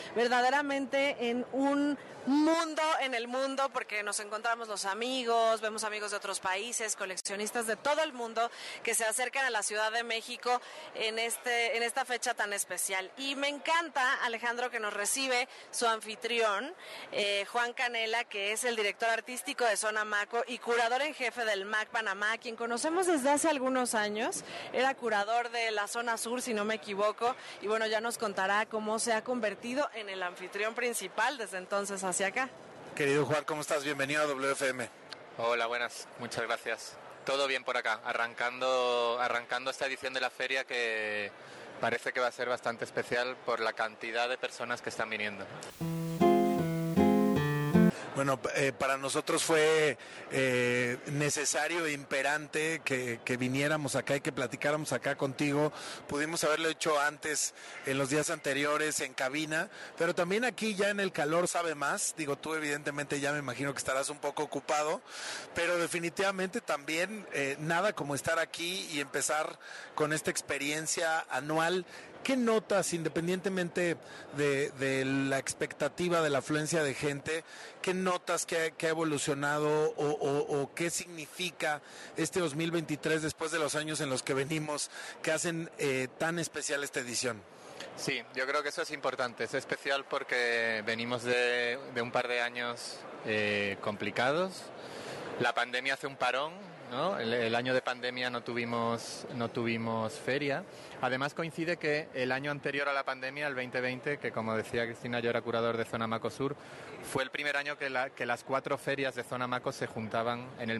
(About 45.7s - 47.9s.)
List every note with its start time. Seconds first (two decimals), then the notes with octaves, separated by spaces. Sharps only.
45.81 E3
46.20 G#3 C4 F4 G#4
46.58 E3
46.96 G#3 C4 F4 G#4
47.36 D3
47.74 F3 A3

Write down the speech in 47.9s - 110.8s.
Bueno, eh, para nosotros fue eh, necesario e imperante que, viniéramos acá y que platicáramos acá contigo. Pudimos haberlo hecho antes, en los días anteriores, en cabina, pero también aquí ya en el calor sabe más. Digo, tú evidentemente ya me imagino que estarás un poco ocupado, pero definitivamente también eh, nada como estar aquí y empezar con esta experiencia anual ¿Qué notas, independientemente de, la expectativa de la afluencia de gente, qué notas que, ha evolucionado o, qué significa este 2023 después de los años en los que venimos que hacen eh, tan especial esta edición? Sí, yo creo que eso es importante. Es especial porque venimos de, un par de años eh, complicados. La pandemia hace un parón, ¿no? El, año de pandemia no tuvimos, no tuvimos feria Además coincide que el año anterior a la pandemia, el 2020, que como decía Cristina, yo era curador de Zona Maco Sur, fue el primer año que, las cuatro ferias de Zona Maco se juntaban en el